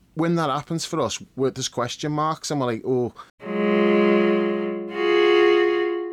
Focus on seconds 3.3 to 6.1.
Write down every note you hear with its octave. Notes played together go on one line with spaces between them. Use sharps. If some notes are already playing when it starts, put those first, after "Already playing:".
F#3 G#3 F4
F4 F#4 G#4